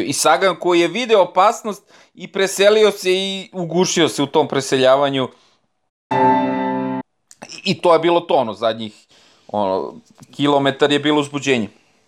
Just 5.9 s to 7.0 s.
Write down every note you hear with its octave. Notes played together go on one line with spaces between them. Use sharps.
C3 G3 C4 A5